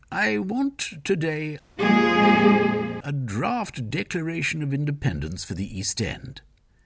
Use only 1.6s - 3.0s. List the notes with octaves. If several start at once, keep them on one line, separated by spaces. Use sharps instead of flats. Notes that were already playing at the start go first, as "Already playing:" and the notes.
F2 A#2 F3 G#3 G#4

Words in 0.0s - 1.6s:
I want today